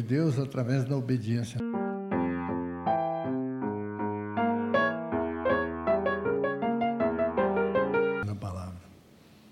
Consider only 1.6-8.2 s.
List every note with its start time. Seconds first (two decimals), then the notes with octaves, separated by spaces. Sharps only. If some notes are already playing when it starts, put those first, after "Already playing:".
Already playing: A#3
1.74 G3
2.11 F2
2.49 F2
2.86 E3 G5
3.24 C3
3.62 G#2
3.99 G#2
4.37 A#3 F5
4.74 E3 C#5
5.12 E2
5.45 C5
5.49 E2 C#5
5.87 G3 E5
6.06 C#5
6.25 C#3 A#4
6.44 C#5
6.62 A#3 F5
6.81 F5
7.00 E2 E5
7.19 E5
7.37 G3 C5
7.56 A#4
7.75 C#3 C5
7.94 A#4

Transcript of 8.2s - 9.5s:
na palavra.